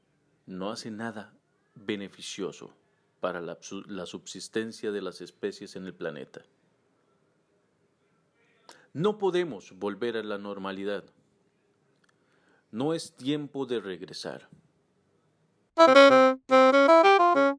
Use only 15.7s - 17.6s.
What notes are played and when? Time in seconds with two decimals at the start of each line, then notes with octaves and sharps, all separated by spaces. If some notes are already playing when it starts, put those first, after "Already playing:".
15.79 E4
15.87 C4
15.95 C#4
16.10 C4
16.52 C4
16.73 C#4
16.88 E4
17.04 G4
17.19 F4
17.35 C#4